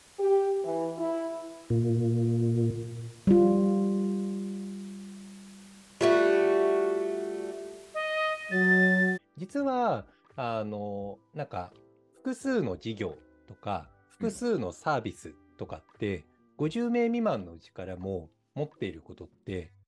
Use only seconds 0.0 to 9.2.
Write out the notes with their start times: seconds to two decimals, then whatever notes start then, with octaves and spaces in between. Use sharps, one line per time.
0.19 G4
0.64 E3
0.98 E4
1.70 A#2
3.27 G3 F4
6.01 G3 A3 F4 F#4 E5
7.94 D#5
8.51 F#3 A6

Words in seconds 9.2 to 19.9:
実は、あの、なんか、複数の事業とか、複数のサービスとかって、50名未満のうちからも持っていることって